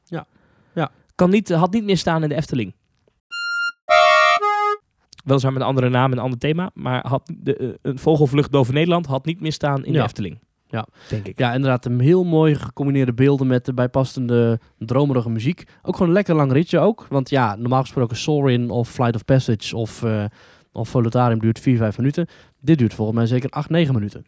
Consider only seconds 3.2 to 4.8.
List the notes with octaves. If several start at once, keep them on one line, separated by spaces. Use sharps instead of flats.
F6
D#5 F5 C#6 D6 E6
G#4